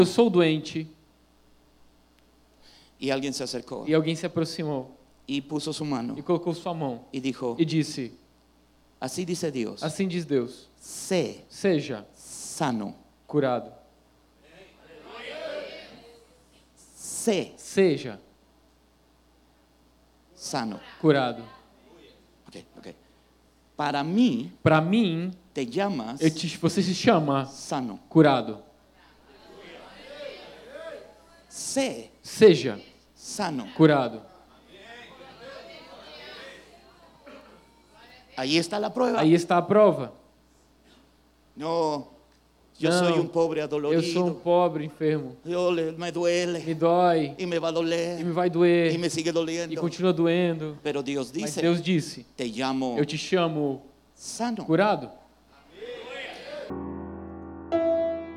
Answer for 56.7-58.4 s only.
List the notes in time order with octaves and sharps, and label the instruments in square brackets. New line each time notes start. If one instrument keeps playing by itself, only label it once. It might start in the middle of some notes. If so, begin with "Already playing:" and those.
Already playing: [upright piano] E2 C#3 G3 F#4
E4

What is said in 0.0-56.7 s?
eu sou doente. Y alguien se acercó E alguém se aproximou y puso su mano e colocou sua mão y dijo, e disse: así dice Dios, Assim diz Deus: sé Seja sano, curado. sé Seja sano. curado. Ok, ok. Para mí Para mim, te llamas eu te- você se chama sano. curado. Sé Seja sano. curado. Ahí está la prueba. Aí está a prova. No, yo Não, soy un pobre Eu adolorido. sou um pobre enfermo. Yo le- me duele Me dói y me va a e doler me vai y doer me sigue e doliendo. continua doendo. Pero Dios Mas dice, Deus disse: te llamo Eu te chamo sano. curado.